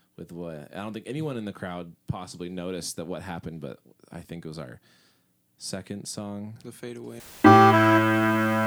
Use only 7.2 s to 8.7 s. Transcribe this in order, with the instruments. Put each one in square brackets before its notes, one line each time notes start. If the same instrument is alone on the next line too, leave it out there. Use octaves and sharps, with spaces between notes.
[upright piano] A2 [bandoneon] G4
[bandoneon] E4